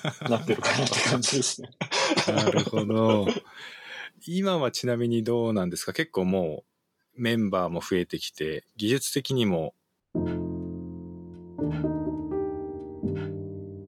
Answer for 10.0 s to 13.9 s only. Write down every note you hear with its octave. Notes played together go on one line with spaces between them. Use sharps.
F2 C3 F3 A3 D#4
D#2 D#3 A3 D4
D#4
D#4
G4
G2 D#3 G3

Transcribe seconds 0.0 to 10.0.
なってるかなって感じですね。なるほど。今はちなみにどうなんですか？結構もうメンバーも増えてきて、技術的にも